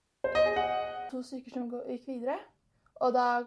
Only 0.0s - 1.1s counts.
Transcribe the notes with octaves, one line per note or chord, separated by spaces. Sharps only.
C5
D#5
G#4
F#5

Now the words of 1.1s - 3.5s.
to stykker som gikk videre. Og da